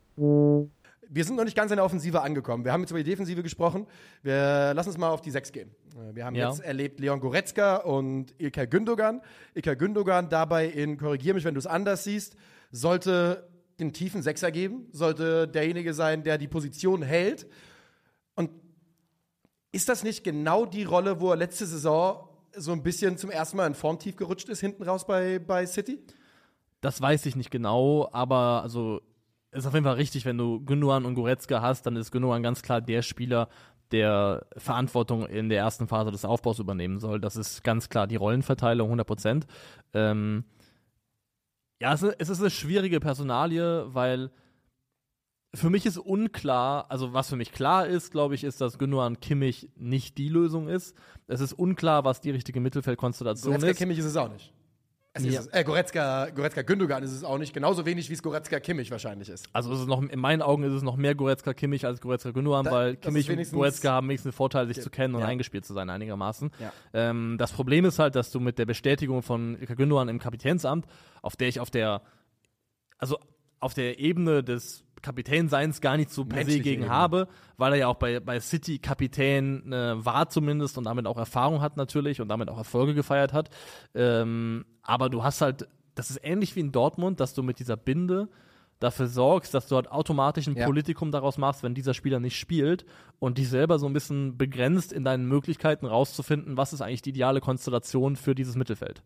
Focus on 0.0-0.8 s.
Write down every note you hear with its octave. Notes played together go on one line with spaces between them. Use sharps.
D3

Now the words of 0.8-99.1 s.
Wir sind noch nicht ganz in der Offensive angekommen. Wir haben jetzt über die Defensive gesprochen. Wir lassen uns mal auf die Sechs gehen. Äh, Wir haben Ja. jetzt erlebt Leon Goretzka und Ilkay Gündogan. Ilkay Gündogan dabei in, korrigier mich, wenn du es anders siehst, sollte den tiefen Sechser geben, sollte derjenige sein, der die Position hält. Und ist das nicht genau die Rolle, wo er letzte Saison so ein bisschen zum ersten Mal in Formtief gerutscht ist, hinten raus bei, bei City? Das weiß ich nicht genau, aber also ist auf jeden Fall richtig, wenn du Gündogan und Goretzka hast, dann ist Gündogan ganz klar der Spieler, der Verantwortung in der ersten Phase des Aufbaus übernehmen soll. Das ist ganz klar die Rollenverteilung, 100 Prozent. Ähm, ja, es ist, eine schwierige Personalie, weil für mich ist unklar, also was für mich klar ist, glaube ich, ist, dass Gündogan Kimmich nicht die Lösung ist. Es ist unklar, was die richtige Mittelfeldkonstellation Goretzka ist. Kimmich ist es auch nicht. Es Ja. ist, es- äh, Goretzka, Goretzka Gündogan ist es auch nicht. Genauso wenig, wie es Goretzka Kimmich wahrscheinlich ist. Also es ist noch, in meinen Augen ist es noch mehr Goretzka Kimmich als Goretzka Gündogan, Da- weil Kimmich und Goretzka haben wenigstens den Vorteil, sich zu kennen und Ja. eingespielt zu sein einigermaßen. Ja. Ähm, das Problem ist halt, dass du mit der Bestätigung von Gündogan im Kapitänsamt, auf der ich auf der, also auf der Ebene des Kapitänseins gar nicht so per se gegen Ebene. habe, weil er ja auch bei, bei City Kapitän äh, war zumindest und damit auch Erfahrung hat natürlich und damit auch Erfolge gefeiert hat. Ähm, aber du hast halt, das ist ähnlich wie in Dortmund, dass du mit dieser Binde dafür sorgst, dass du halt automatisch ein Ja. Politikum daraus machst, wenn dieser Spieler nicht spielt und dich selber so ein bisschen begrenzt in deinen Möglichkeiten rauszufinden, was ist eigentlich die ideale Konstellation für dieses Mittelfeld.